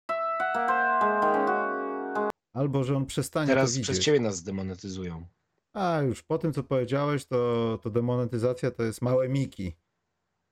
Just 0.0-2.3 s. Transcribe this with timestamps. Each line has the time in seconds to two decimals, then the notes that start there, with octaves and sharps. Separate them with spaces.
0.09 E5
0.40 F#5
0.54 A#3
0.68 C5
1.01 G#3
1.22 D#3
1.34 C#4
1.47 F#4
2.15 G#3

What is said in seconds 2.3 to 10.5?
albo że on przestanie to Teraz widzieć. przez ciebie nas zdemonetyzują. A już po tym, co powiedziałeś, to, to demonetyzacja to jest małe miki.